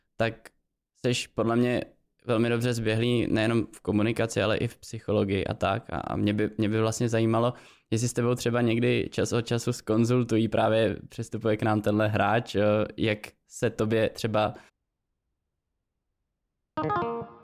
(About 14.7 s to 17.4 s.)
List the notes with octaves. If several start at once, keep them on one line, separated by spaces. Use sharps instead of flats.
D#4
D#3
G#4
F4
A#3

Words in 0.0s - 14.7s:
tak jsi podle mě velmi dobře zběhlý nejenom v komunikaci, ale i v psychologii a tak. A, a mě, by, mě by vlastně zajímalo, jestli s tebou třeba někdy čas od času skonzultují, právě přestupuje k nám tenhle hráč, uh, jak se tobě třeba